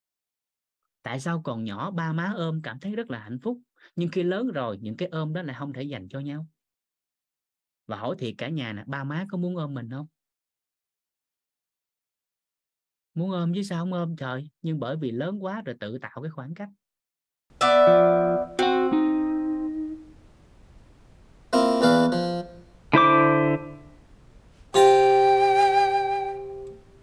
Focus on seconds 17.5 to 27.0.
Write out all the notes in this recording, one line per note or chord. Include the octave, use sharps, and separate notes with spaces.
B3 D5 E5
F3
C4 F#4 F#5
D#4
A#3 C4 E4 F4
E2 E3 B4 D5 F5
F3
D3 E4 C5 D6
C3 F4 G5 A#5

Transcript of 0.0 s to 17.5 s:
Tại sao còn nhỏ ba má ôm cảm thấy rất là hạnh phúc nhưng khi lớn rồi những cái ôm đó lại không thể dành cho nhau? Và hỏi thiệt cả nhà nè ba má có muốn ôm mình không? Muốn ôm chứ sao không ôm trời? Nhưng bởi vì lớn quá rồi tự tạo cái khoảng cách.